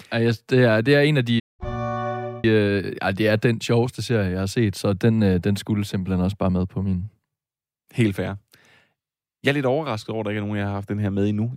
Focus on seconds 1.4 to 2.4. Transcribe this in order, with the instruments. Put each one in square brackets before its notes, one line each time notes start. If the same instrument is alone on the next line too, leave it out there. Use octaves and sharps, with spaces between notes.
[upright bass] A#2 [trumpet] F#4 [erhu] D5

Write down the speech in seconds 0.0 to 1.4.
Det, er, det er en af de...